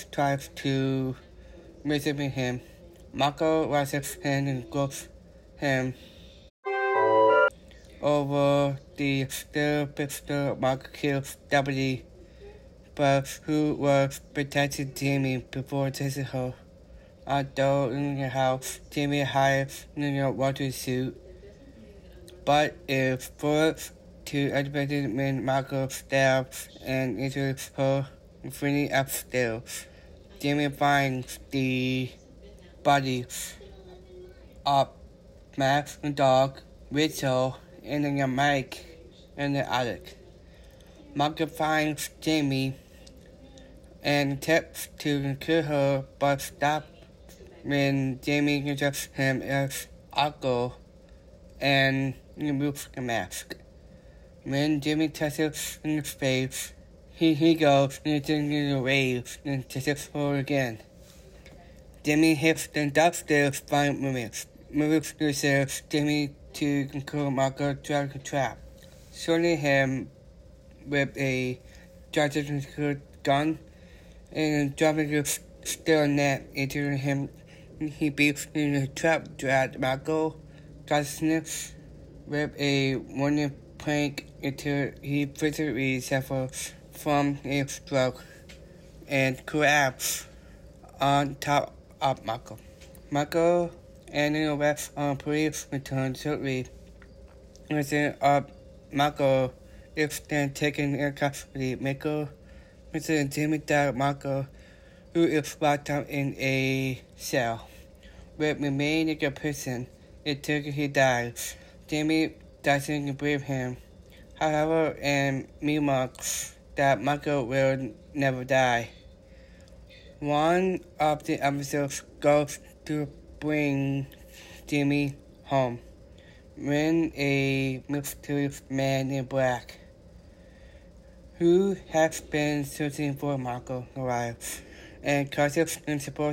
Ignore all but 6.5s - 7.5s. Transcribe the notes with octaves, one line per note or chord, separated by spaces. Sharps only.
G4 C5
A2 B5
C4 D5 F6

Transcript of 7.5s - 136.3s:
over the pistol Mark kills W, but who was protecting Jamie before chasing her. in the house, Jamie hired in a water suit. But if forced to unexpected men Michael stabs and into her freely upstairs. Jamie finds the body of Max and dog, Rachel, and a Mike in the attic. Michael finds Jamie and attempts to kill her, but stops when Jamie considers him as uncle and removes the mask. When Jamie touches in his face, he, he goes into the waves and touches her again. Jamie hits the downstairs find moves. To serve Jamie to conclude Marco drug trap. Shooting him with a gigantic gun and dropping a steel net into him. He beats in the trap drag Marco Johnson with a warning prank until he physically suffers from a stroke and collapses on top of Marco. Marco and the rest of police return shortly. Instead of Marco is then taken in custody. Marco, Mr. Jimmy Doug Marco, who is locked up in a cell, will remain in prison until he dies. Jimmy doesn't believe him. However, and remarks that Michael will never die. One of the episodes goes to bring Jimmy home when a mysterious man in black who has been searching for Michael arrives and causes principal